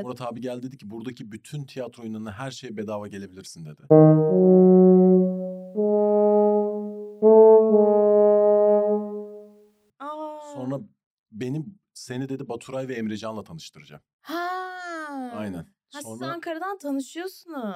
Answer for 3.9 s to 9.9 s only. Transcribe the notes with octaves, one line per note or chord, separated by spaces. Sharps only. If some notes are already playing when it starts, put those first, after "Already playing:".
Already playing: D#3
F#3
G#3
A3
G#3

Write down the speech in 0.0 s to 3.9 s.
Murat abi geldi dedi ki buradaki bütün tiyatro oyunlarına her şeye bedava gelebilirsin dedi.